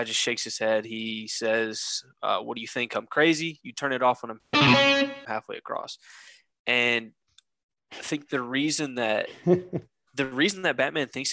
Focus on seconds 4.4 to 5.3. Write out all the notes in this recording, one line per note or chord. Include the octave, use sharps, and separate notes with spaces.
D4
C#3
B2
C#4